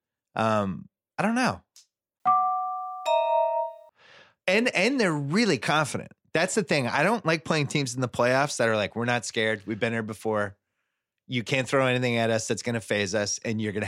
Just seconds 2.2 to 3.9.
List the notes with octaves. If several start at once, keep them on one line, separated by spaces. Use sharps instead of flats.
F#5 D6
D#5 E5 A#5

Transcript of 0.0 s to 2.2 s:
Um, I don't know,